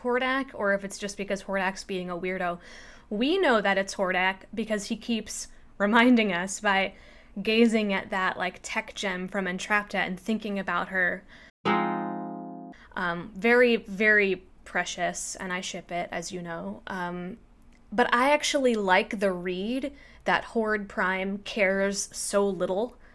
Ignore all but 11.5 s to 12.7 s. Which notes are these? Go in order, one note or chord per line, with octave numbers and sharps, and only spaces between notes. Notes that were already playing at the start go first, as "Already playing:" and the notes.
F3 G#3 C4 D#4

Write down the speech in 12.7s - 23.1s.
Um, very, very precious, and I ship it, as you know. Um, but I actually like the read that Horde Prime cares so little